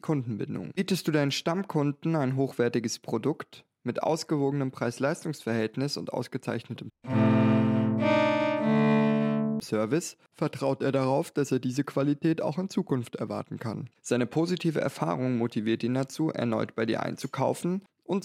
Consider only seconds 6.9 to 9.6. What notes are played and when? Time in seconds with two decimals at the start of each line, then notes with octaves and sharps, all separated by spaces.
7.07 A2 C3
8.00 D4 D#4
8.59 D3 A3